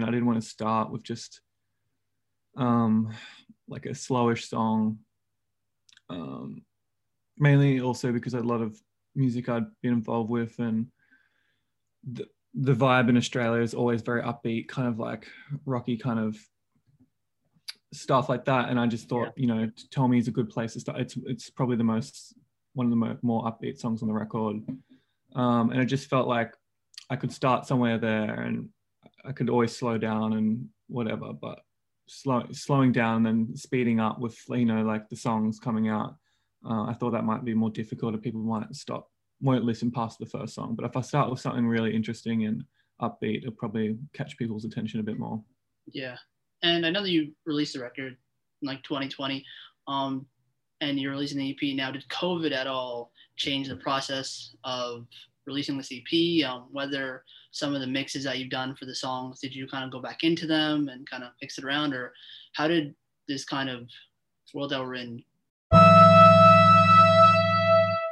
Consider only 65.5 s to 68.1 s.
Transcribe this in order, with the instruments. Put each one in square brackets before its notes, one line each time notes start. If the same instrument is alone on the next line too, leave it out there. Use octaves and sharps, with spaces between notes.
[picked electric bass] G#2 E3 F#3 [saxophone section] E5 [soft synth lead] E6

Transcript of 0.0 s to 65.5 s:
I didn't want to start with just um, like a slowish song. Um, mainly also because a lot of music I'd been involved with, and the, the vibe in Australia is always very upbeat, kind of like rocky, kind of stuff like that. And I just thought, yeah. you know, Tell Me is a good place to start. It's it's probably the most one of the mo- more upbeat songs on the record, um, and it just felt like I could start somewhere there, and I could always slow down and whatever, but slow, slowing down and speeding up with you know like the songs coming out uh, I thought that might be more difficult, and people might stop, won't listen past the first song. But if I start with something really interesting and upbeat, it'll probably catch people's attention a bit more. Yeah, and I know that you released the record in like 2020, um, and you're releasing the EP now. Did COVID at all change the process of releasing this EP? Um, whether some of the mixes that you've done for the songs, did you kind of go back into them and kind of fix it around, or how did this kind of world that we're in